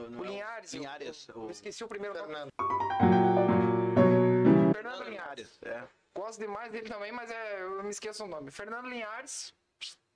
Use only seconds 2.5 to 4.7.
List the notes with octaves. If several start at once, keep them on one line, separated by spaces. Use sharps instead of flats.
C#6
B5
A#5
G5
A#2 F#3 F#5
G5
F#5
D5
A#2 F#3
B2 F#3 C#5
C#3 E3 G3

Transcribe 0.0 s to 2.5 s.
o é Linhares. eu- Linhares. Eu, o- esqueci o primeiro nome, Fernando.